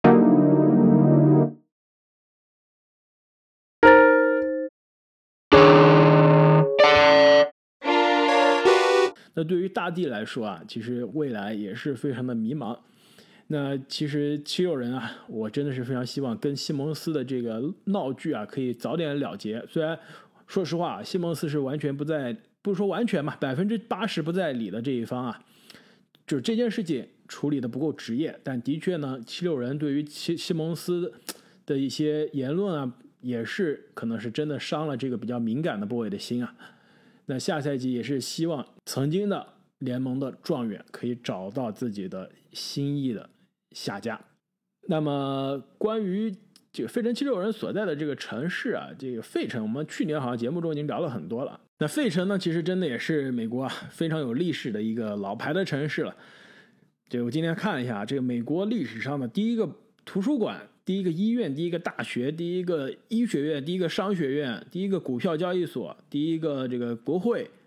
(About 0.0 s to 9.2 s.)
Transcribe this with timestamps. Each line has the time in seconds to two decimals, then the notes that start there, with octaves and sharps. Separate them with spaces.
0.04 D3 F#3 G3 A#3 D#4 E4
3.83 D#4 A#4 C5 A6
5.53 D#3 D4 G#4 C#5
6.80 D5 F#5
7.85 D4 F4 A#4
8.28 C#5
8.65 F#4 G4 B4